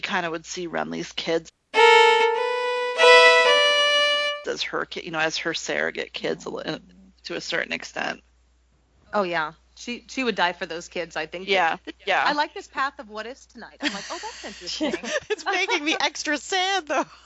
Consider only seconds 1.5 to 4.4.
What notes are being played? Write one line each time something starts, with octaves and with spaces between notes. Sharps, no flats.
A4 A#4
B4
B4 E5
D5